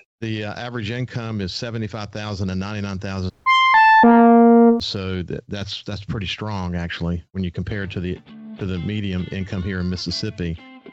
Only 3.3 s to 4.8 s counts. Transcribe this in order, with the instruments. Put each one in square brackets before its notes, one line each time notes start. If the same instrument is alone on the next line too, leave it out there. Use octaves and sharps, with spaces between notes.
[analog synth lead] C6
A5
A#3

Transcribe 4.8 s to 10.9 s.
So that, that's, that's pretty strong actually, when you compare it to the, to the medium income here in Mississippi.